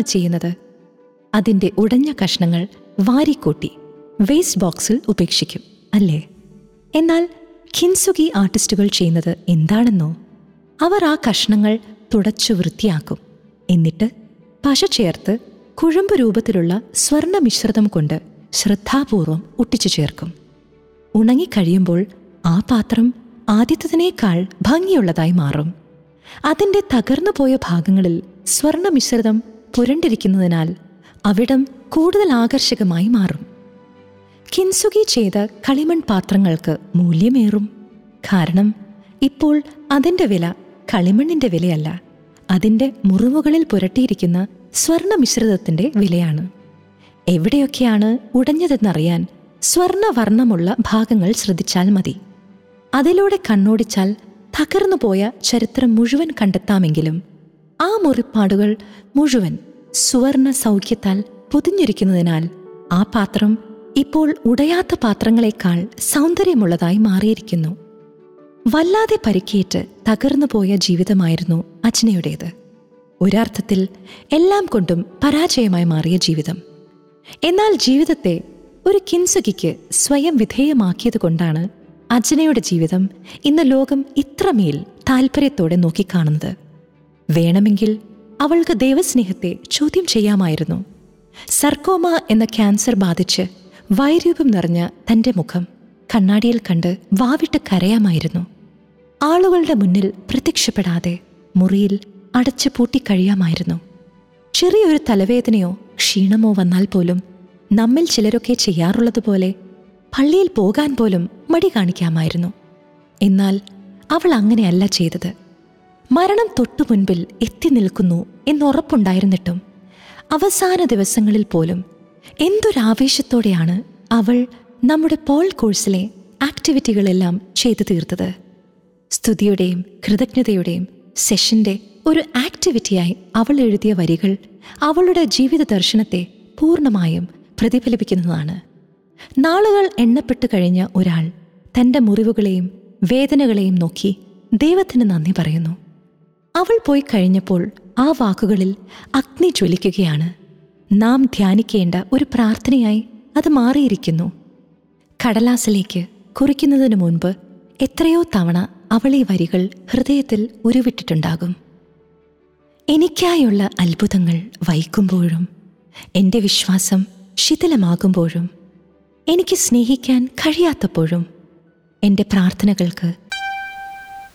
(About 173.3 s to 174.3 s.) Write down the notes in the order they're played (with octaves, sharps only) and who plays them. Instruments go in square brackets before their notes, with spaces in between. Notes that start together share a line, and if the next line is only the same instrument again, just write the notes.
[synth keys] G5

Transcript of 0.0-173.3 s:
ചെയ്യുന്നത്? അതിന്റെ ഉടഞ്ഞ കഷ്ണങ്ങൾ വാരിക്കൂട്ടി വേസ്റ്റ് ബോക്സിൽ ഉപേക്ഷിക്കും അല്ലേ? എന്നാൽ ഖിൻസുഗി ആർട്ടിസ്റ്റുകൾ ചെയ്യുന്നത് എന്താണെന്നോ? അവർ ആ കഷ്ണങ്ങൾ തുടച്ചു വൃത്തിയാക്കും. എന്നിട്ട് പശ ചേർത്ത് കുഴമ്പ് രൂപത്തിലുള്ള സ്വർണ മിശ്രിതം കൊണ്ട് ശ്രദ്ധാപൂർവം ഒട്ടിച്ചു ചേർക്കും. ഉണങ്ങിക്കഴിയുമ്പോൾ ആ പാത്രം ആദ്യത്തതിനേക്കാൾ ഭംഗിയുള്ളതായി മാറും. അതിന്റെ തകർന്നുപോയ ഭാഗങ്ങളിൽ സ്വർണ മിശ്രിതം പുരണ്ടിരിക്കുന്നതിനാൽ അവിടം കൂടുതൽ ആകർഷകമായി മാറും. കിൻസുകി ചെയ്ത കളിമൺ പാത്രങ്ങൾക്ക് മൂല്യമേറും. കാരണം ഇപ്പോൾ അതിന്റെ വില കളിമണ്ണിന്റെ വിലയല്ല. അതിന്റെ മുറിവുകളിൽ പുരട്ടിയിരിക്കുന്ന സ്വർണ മിശ്രിതത്തിന്റെ വിലയാണ്. എവിടെയൊക്കെയാണ് ഉടഞ്ഞതെന്നറിയാൻ സ്വർണവർണമുള്ള ഭാഗങ്ങൾ ശ്രദ്ധിച്ചാൽ മതി. അതിലൂടെ കണ്ണോടിച്ചാൽ തകർന്നുപോയ ചരിത്രം മുഴുവൻ കണ്ടെത്താമെങ്കിലും ആ മുറിപ്പാടുകൾ മുഴുവൻ സുവർണ സൗഖ്യത്താൽ പൊതിഞ്ഞിരിക്കുന്നതിനാൽ ആ പാത്രം ഇപ്പോൾ ഉടയാത്ത പാത്രങ്ങളെക്കാൾ സൗന്ദര്യമുള്ളതായി മാറിയിരിക്കുന്നു. വല്ലാതെ പരിക്കേറ്റ് തകർന്നുപോയ ജീവിതമായിരുന്നു അച്ഛനയുടേത് ഒരർത്ഥത്തിൽ എല്ലാം കൊണ്ടും പരാജയമായി മാറിയ ജീവിതം. എന്നാൽ ജീവിതത്തെ ഒരു കിൻസുകിക്ക് സ്വയം വിധേയമാക്കിയത് കൊണ്ടാണ് അജ്നയുടെ ജീവിതം ഇന്ന് ലോകം ഇത്രമേൽ താല്പര്യത്തോടെ നോക്കിക്കാണുന്നത്. വേണമെങ്കിൽ അവൾക്ക് ദൈവസ്നേഹത്തെ ചോദ്യം ചെയ്യാമായിരുന്നു. സർക്കോമ എന്ന ക്യാൻസർ ബാധിച്ച് വൈരൂപം നിറഞ്ഞ തന്റെ മുഖം കണ്ണാടിയിൽ കണ്ട് വാവിട്ട് കരയാമായിരുന്നു. ആളുകളുടെ മുന്നിൽ പ്രത്യക്ഷപ്പെടാതെ മുറിയിൽ അടച്ചു പൂട്ടിക്കഴിയാമായിരുന്നു ചെറിയൊരു തലവേദനയോ ക്ഷീണമോ വന്നാൽ പോലും നമ്മിൽ ചിലരൊക്കെ ചെയ്യാറുള്ളതുപോലെ പള്ളിയിൽ പോകാൻ പോലും മടി കാണിക്കാമായിരുന്നു. എന്നാൽ അവൾ അങ്ങനെയല്ല ചെയ്തത്. മരണം തൊട്ടു മുൻപിൽ എത്തി നിൽക്കുന്നു എന്നുറപ്പുണ്ടായിരുന്നിട്ടും അവസാന ദിവസങ്ങളിൽ പോലും എന്തൊരാവേശത്തോടെയാണ് അവൾ നമ്മുടെ പോൾ കോഴ്സിലെ ആക്ടിവിറ്റികളെല്ലാം ചെയ്തു തീർത്തത്. സ്തുതിയുടെയും കൃതജ്ഞതയുടെയും സെഷന്റെ ഒരു ആക്ടിവിറ്റിയായി അവൾ എഴുതിയ വരികൾ അവളുടെ ജീവിത ദർശനത്തെ പൂർണമായും പ്രതിഫലിപ്പിക്കുന്നതാണ്. നാളുകൾ എണ്ണപ്പെട്ടു കഴിഞ്ഞ ഒരാൾ തന്റെ മുറിവുകളെയും വേദനകളെയും നോക്കി ദൈവത്തിന് നന്ദി പറയുന്നു. അവൾ പോയി കഴിഞ്ഞപ്പോൾ ആ വാക്കുകളിൽ അഗ്നി ജ്വലിക്കുകയാണ്. നാം ധ്യാനിക്കേണ്ട ഒരു പ്രാർത്ഥനയായി അത് മാറിയിരിക്കുന്നു. കടലാസിലേക്ക് കുറിക്കുന്നതിനു മുൻപ് എത്രയോ തവണ അവൾ ഈ വരികൾ ഹൃദയത്തിൽ ഉരുവിട്ടിട്ടുണ്ടാകും. എനിക്കായുള്ള അത്ഭുതങ്ങൾ വൈകുമ്പോഴും എന്റെ വിശ്വാസം ശിഥിലമാകുമ്പോഴും എനിക്ക് സ്നേഹിക്കാൻ കഴിയാത്തപ്പോഴും എന്റെ പ്രാർത്ഥനകൾക്ക്